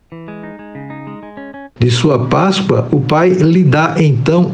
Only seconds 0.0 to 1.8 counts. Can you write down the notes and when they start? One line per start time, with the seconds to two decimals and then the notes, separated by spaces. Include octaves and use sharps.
0.12 E3
0.28 G#3
0.43 D#4
0.59 G#3
0.75 C#3
0.90 D#4
1.07 G#3
1.23 G#3
1.37 C#4
1.54 C#4